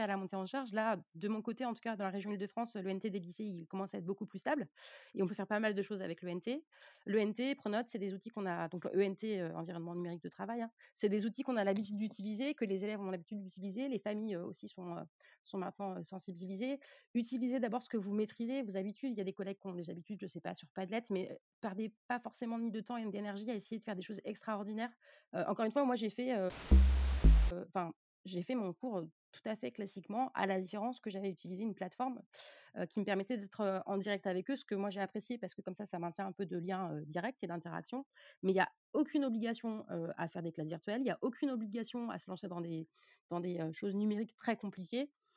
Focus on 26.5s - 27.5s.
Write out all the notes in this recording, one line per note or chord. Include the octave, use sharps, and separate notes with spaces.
C2
G#1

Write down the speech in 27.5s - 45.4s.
enfin j'ai fait mon cours tout à fait classiquement, à la différence que j'avais utilisé une plateforme qui me permettait d'être en direct avec eux, ce que moi j'ai apprécié parce que comme ça, ça maintient un peu de lien direct et d'interaction. Mais il n'y a aucune obligation à faire des classes virtuelles, il n'y a aucune obligation à se lancer dans des, dans des choses numériques très compliquées.